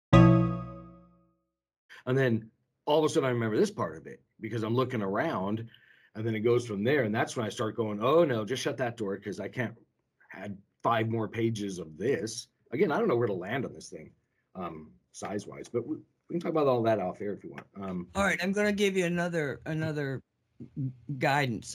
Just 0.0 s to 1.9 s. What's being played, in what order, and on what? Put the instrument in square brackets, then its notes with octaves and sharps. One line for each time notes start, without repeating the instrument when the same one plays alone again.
[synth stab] B1 B2 F3 E4 C#5 D#6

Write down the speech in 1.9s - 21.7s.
and then all of a sudden I remember this part of it because I'm looking around, and then it goes from there, and that's when I start going, oh no, just shut that door because I can't add five more pages of this. Again, I don't know where to land on this thing, um, size wise, but. We, we can talk about all that off air if you want. Um, all right, I'm going to give you another another guidance.